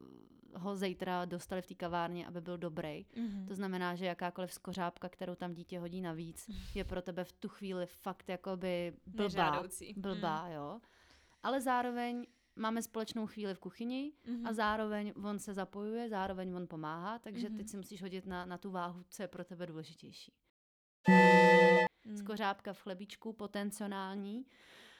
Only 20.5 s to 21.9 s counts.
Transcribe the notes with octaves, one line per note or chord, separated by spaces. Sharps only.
F3 F#3 B4 D#5 A5 B6